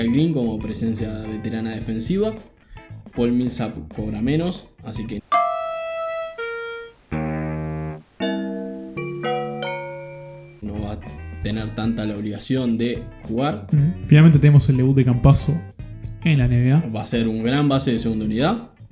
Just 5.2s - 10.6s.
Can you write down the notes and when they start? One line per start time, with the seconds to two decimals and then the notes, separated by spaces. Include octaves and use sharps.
5.32 E5 F5 D6
6.38 A#4
7.12 D#2
8.20 G3 C4 E4 A#4 E5
8.96 D3 F4 D7
9.23 A3 B4 F#5
9.63 C#5 A#5 C#7